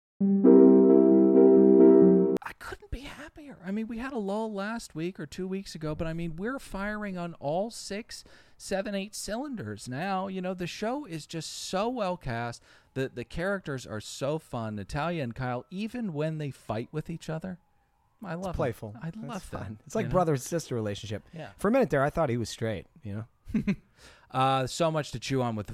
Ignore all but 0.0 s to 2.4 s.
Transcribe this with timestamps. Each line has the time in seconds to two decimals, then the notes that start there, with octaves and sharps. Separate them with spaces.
0.20 G3
0.44 C4 E4 G4 A#4
0.66 G3
0.89 C4 E4 G4 A#4
1.11 G3
1.34 C4 E4 G4 A#4
1.57 G3
1.79 C4 E4 G4 A#4
2.02 F#3